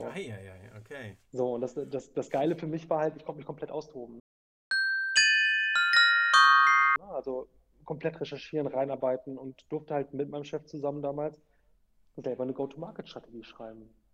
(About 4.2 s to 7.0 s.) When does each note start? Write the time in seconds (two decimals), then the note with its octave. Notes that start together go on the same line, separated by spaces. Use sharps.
4.71 G6
5.16 G#6 A6 D#7 F#7
5.76 F6
5.93 F6 A#6
6.34 C#6 D#6 G6
6.67 C7